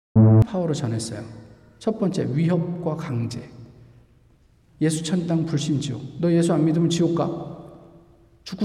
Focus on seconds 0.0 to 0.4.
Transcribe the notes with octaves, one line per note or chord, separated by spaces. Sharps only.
A2